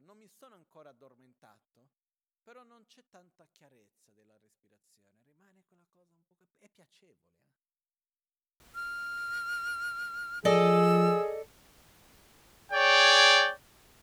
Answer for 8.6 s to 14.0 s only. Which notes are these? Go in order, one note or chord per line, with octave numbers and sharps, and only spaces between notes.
F6
F3 G#4 A4 D5 D#5 E6
G#4 C#5 D5 G5